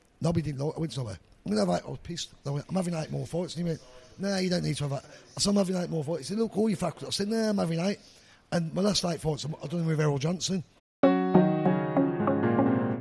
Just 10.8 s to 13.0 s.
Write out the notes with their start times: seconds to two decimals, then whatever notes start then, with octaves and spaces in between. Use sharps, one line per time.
11.03 F#3 C#4 F#4
11.34 D#3 F#3 D#4
11.65 C#3 F#3 C#4
11.97 F3 C#4
12.19 G#2 G#3
12.27 C#4
12.43 A#2 A#3
12.59 C#4
12.66 C3 C4
12.78 C4